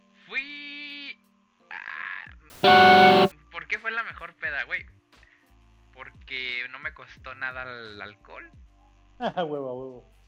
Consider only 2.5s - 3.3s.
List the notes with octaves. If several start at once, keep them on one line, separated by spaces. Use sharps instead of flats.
G3 F#4 F#5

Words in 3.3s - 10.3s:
¿Por qué fue la mejor peda, güey? Porque no me costó nada el alcohol. Huevo, a huevo.